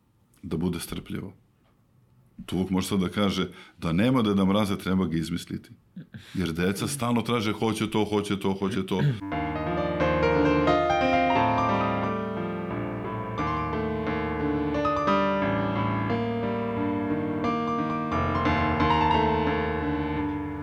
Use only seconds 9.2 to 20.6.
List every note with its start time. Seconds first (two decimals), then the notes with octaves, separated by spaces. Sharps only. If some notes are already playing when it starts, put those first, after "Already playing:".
Already playing: G2
9.32 D#2 F5
9.56 D#5
9.66 F3
9.77 D5
10.00 D#2 C5
10.23 A#4
10.34 D3
10.45 C5
10.67 F4 D#5
10.90 G5
11.01 C4
11.13 F5
11.30 A#5
11.35 A2 A5
11.58 D6
11.69 G3
11.75 D6
11.81 D#6
12.02 A3 D6
12.37 F3
12.70 A#1
13.04 A2
13.38 D#2 D6
13.47 C6
13.57 D6
13.73 A3
14.07 D#2
14.40 D3
14.74 D4
14.85 D#6
14.96 D6
15.07 G3 D#6
15.41 A1
15.76 A2
16.10 A#3
16.43 G3
16.76 G2
17.10 D#3
17.44 A#3 D6
17.67 D6
17.78 D#3
17.90 D6
18.12 F1 D6
18.35 C6
18.45 D#2
18.57 C6
18.80 D#2 C6
18.90 A#5
19.01 A5
19.11 A3 A#5
19.47 D#2
19.81 D3
20.15 G2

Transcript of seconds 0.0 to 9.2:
da bude strpljivo. Tuvuk može sad da kaže da nema da da mraze, treba ga izmisliti. Jer deca stalno traže hoće to, hoće to, hoće to.